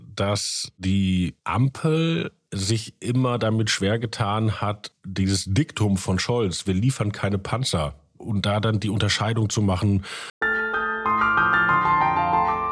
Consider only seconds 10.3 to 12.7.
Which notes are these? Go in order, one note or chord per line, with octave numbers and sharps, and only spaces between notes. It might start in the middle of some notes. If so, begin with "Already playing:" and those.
A3 F6 A6
A3 D#6 G6
A2 C6 D#6
D6 F6
F3 D#6 G6
F6 A6
D3 C6 D#6
A5 C6
F2 G5 A#5
F5 A5
A3 A5 C6
A#5 D6